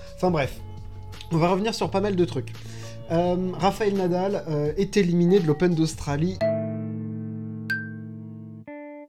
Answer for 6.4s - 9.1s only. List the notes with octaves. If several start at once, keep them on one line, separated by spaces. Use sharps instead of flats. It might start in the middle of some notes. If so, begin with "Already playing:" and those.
A2 D#3 A3 E5
G6
D4